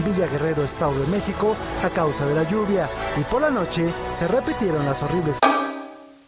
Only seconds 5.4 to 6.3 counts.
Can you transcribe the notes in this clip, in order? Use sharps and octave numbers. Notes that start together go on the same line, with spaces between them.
C#4 D#4 G4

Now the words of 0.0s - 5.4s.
Villa Guerrero, Estado de México, a causa de la lluvia. Y por la noche se repitieron las horribles